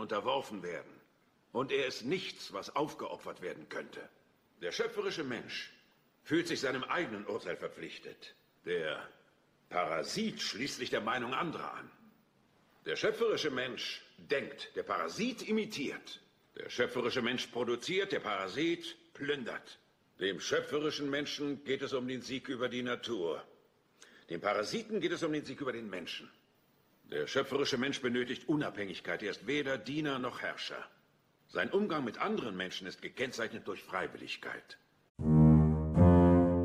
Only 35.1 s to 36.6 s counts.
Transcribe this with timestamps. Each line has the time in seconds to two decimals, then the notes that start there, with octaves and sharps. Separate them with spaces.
35.20 D#2
35.93 F2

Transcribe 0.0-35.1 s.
unterworfen werden. Und er ist nichts, was aufgeopfert werden könnte. Der schöpferische Mensch fühlt sich seinem eigenen Urteil verpflichtet. Der Parasit schließt sich der Meinung anderer an. Der schöpferische Mensch denkt, der Parasit imitiert. Der schöpferische Mensch produziert, der Parasit plündert. Dem schöpferischen Menschen geht es um den Sieg über die Natur. Dem Parasiten geht es um den Sieg über den Menschen. Der schöpferische Mensch benötigt Unabhängigkeit. Er ist weder Diener noch Herrscher. Sein Umgang mit anderen Menschen ist gekennzeichnet durch Freiwilligkeit.